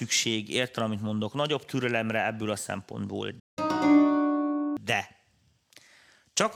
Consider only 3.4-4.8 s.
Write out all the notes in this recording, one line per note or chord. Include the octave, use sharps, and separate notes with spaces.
D#4
F#4
D4